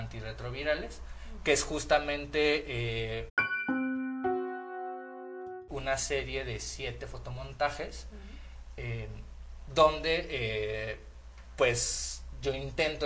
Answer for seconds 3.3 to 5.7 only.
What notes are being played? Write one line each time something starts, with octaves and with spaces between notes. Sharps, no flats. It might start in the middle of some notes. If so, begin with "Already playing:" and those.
C#6 F#6 D7
C4
F#4